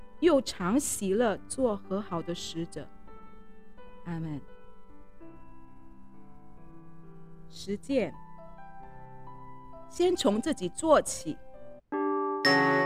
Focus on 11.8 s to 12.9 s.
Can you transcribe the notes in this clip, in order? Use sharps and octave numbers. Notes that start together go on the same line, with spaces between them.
D4 G4
C#3 E3 F#3 A5 G#6 A#6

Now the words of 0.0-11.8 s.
又常喜乐做和好的使者，阿门。实践，先从自己做起，